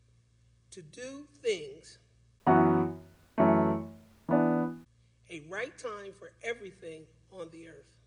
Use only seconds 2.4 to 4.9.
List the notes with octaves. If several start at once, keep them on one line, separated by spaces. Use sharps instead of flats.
F#2 E3 B3 F#4
F#2 E3 A3
E3 B3 D4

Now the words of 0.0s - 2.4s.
to do things,